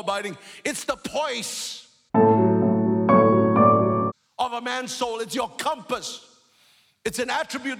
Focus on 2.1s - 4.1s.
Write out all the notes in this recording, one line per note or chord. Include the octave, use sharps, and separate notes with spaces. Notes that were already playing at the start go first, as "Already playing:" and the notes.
A2 A4 A5
F#3
A2
F#3
A2 C#5 C#6
F#3
A2 D5 D6
F#3